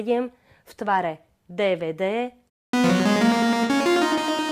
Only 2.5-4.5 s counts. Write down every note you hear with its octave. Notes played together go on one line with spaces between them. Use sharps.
B3
F3
F#3
G#3
A#3
C#4
F4
D#4
D#4